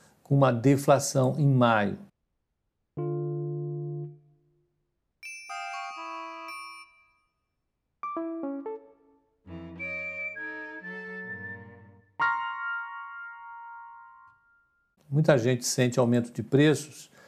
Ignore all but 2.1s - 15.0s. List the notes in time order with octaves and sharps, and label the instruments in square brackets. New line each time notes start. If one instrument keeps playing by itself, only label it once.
[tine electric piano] D3 F4
[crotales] D7 E7
[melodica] F5 G5 [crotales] D#6
[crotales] C#6
[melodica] E4
[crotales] D7
[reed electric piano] D6
E4
C#4
A4
[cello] F2 E3
[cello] C#5 D#5 [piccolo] D7
[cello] D#4 A4 [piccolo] G#6
[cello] F#3 A4 [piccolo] A6
[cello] G2 A#2
[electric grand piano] A#5 C6 C#6 F6 A#6